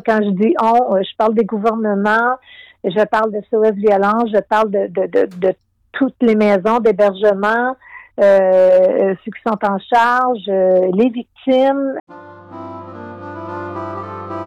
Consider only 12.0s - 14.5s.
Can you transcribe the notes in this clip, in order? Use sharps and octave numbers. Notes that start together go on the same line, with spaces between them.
G2 F3 D4 F4
C4 E4
C4
A#3 D4
D4
E4
D4 F4
E4 G4
G4
F4 A4
E4 G4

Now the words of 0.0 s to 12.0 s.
Quand je dis on, je parle des gouvernements, je parle de SOS violence, je parle de, de, de, de toutes les maisons d'hébergement, ceux qui sont en charge, euh, les victimes.